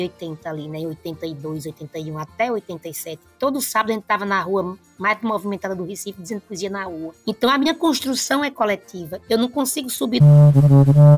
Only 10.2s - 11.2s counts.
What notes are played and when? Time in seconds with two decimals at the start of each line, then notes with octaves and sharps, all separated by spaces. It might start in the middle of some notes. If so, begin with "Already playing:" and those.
Already playing: D3
10.54 C#3
10.61 D3
10.69 C#3
10.86 C#3
10.94 D3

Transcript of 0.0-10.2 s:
80 ali, né? 82, 81 até 87. Todo sábado a gente estava na rua mais movimentada do Recife dizendo poesia na rua. Então a minha construção é coletiva. Eu não consigo subir